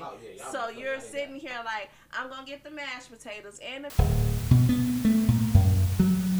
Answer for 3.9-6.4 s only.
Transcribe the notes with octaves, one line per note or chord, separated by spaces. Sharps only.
D1
B2
B3
A3
A#2
F#2
F#3